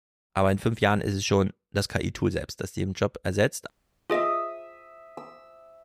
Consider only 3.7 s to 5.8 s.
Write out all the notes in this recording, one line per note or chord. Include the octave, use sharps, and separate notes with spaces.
F4 G#4 D#5 E5 D#6
E6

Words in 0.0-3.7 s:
Aber in fünf Jahren ist es schon das KI-Tool selbst, das den Job ersetzt.